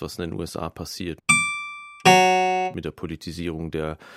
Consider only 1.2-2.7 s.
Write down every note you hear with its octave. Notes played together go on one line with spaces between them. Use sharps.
D6
F#3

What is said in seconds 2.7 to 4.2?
mit der Politisierung der,